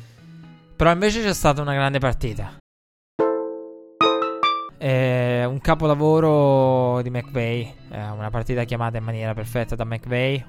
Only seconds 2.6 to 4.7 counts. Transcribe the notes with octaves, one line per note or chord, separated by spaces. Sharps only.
E4 A4 C5
E4 A4 C5 D#6
E6
D6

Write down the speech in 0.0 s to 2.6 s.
però invece c'è stata una grande partita.